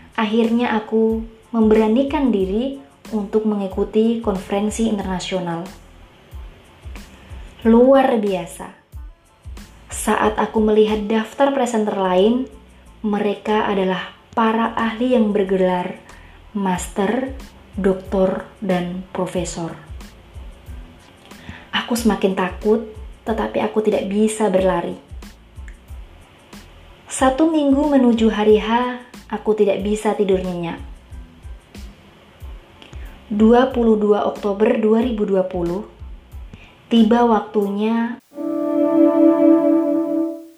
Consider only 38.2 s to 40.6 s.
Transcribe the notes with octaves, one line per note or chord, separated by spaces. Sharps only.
D4 E4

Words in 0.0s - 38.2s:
akhirnya aku memberanikan diri untuk mengikuti konferensi internasional. Luar biasa. Saat aku melihat daftar presenter lain, mereka adalah para ahli yang bergelar master, doktor, dan profesor. Aku semakin takut, tetapi aku tidak bisa berlari. Satu minggu menuju hari H, aku tidak bisa tidur nyenyak. 22 Oktober 2020, tiba waktunya